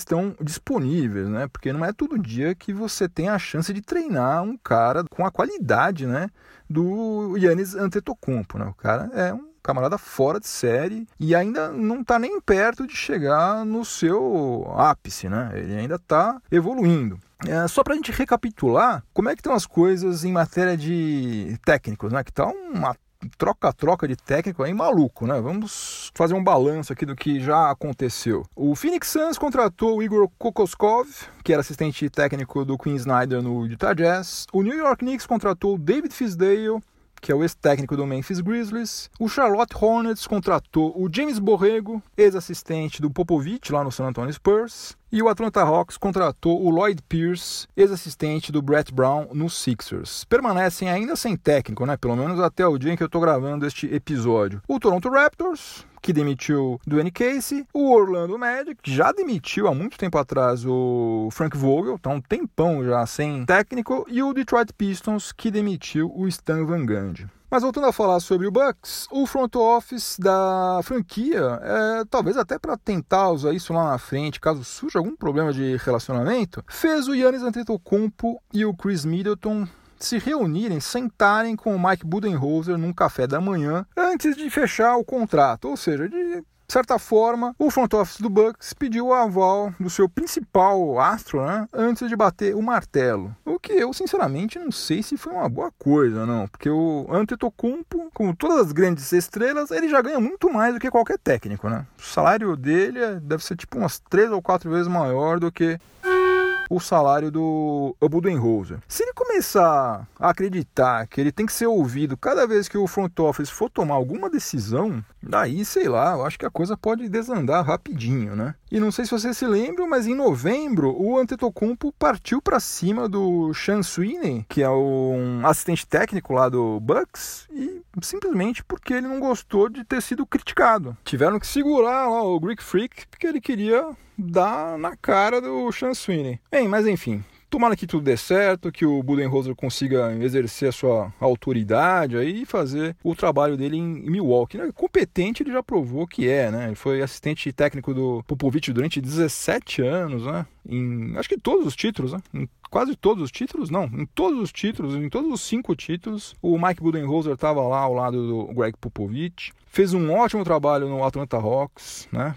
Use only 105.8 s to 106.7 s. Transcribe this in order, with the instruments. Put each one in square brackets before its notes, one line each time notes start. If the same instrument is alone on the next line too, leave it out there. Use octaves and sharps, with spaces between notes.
[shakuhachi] F#4 [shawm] G5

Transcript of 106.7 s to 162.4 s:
o salário do Budenholzer. Se ele começar a acreditar que ele tem que ser ouvido cada vez que o front office for tomar alguma decisão, daí, sei lá, eu acho que a coisa pode desandar andar rapidinho, né? E não sei se vocês se lembram, mas em novembro o Antetokounmpo partiu para cima do Sean Sweeney, que é um assistente técnico lá do Bucks, e simplesmente porque ele não gostou de ter sido criticado. Tiveram que segurar lá o Greek Freak porque ele queria dar na cara do Sean Sweeney. Bem, mas enfim, Tomara que tudo dê certo, que o Budenholzer consiga exercer a sua autoridade aí e fazer o trabalho dele em Milwaukee. Né? Competente ele já provou que é, né? Ele foi assistente técnico do Popovich durante 17 anos, né? Em, acho que todos os títulos, né? Em quase todos os títulos, não, em todos os títulos, em todos os cinco títulos, o Mike Budenholzer estava lá ao lado do Greg Popovich. Fez um ótimo trabalho no Atlanta Hawks, né?